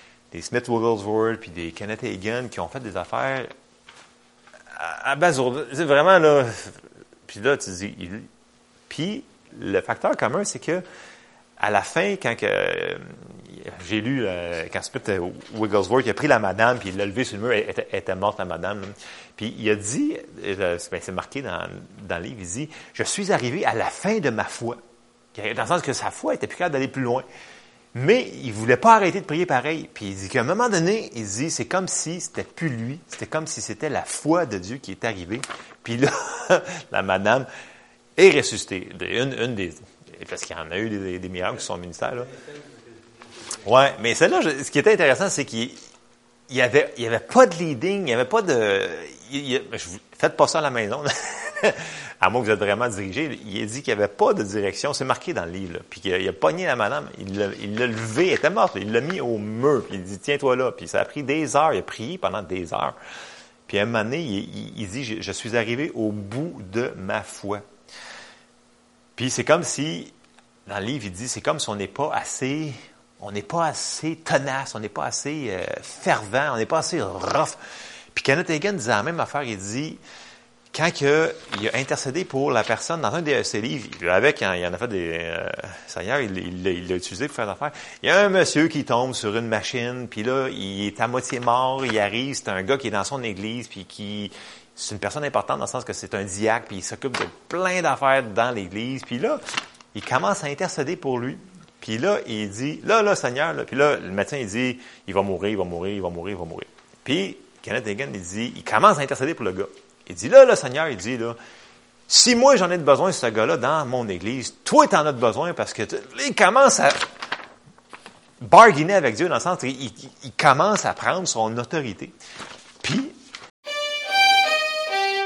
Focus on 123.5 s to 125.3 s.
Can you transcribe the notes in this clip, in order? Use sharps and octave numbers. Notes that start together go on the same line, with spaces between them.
D5
G5
D#5
G4